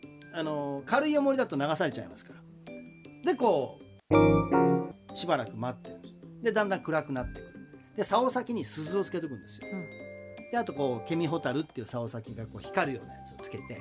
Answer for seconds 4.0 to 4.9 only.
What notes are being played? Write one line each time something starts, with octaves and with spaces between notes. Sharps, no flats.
G#1 D#3 F3 C#4 A#4 D6
C#3 F3 F#4 A#4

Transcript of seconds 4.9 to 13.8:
うしばらく待ってるんです。でだんだん暗くなってくる。で竿先に鈴をつけておくんですよ。うん。であとこうケミホタルっていう竿先がこう光るようなやつをつけて